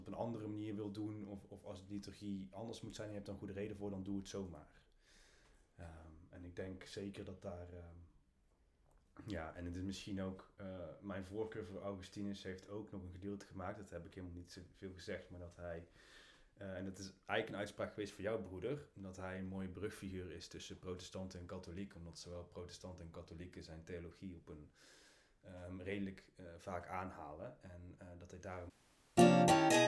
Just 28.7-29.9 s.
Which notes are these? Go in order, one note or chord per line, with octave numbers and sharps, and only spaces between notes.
C3 F3 A#3 C#4 D4 F4
D#3 C#4 E4 G4 A5
B2 G#4 D#5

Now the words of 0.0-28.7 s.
op een andere manier wil doen, of, of als de liturgie anders moet zijn en je hebt een goede reden voor, dan doe het zomaar. Um, en ik denk zeker dat daar. Um, ja, en het is misschien ook. Uh, mijn voorkeur voor Augustinus heeft ook nog een gedeelte gemaakt. Dat heb ik helemaal niet zoveel gezegd, maar dat hij. Uh, en dat is eigenlijk een uitspraak geweest voor jouw broeder. Dat hij een mooie brugfiguur is tussen protestanten en katholieken. Omdat zowel protestanten en katholieken zijn theologie op een um, redelijk uh, vaak aanhalen. En uh, dat hij daar een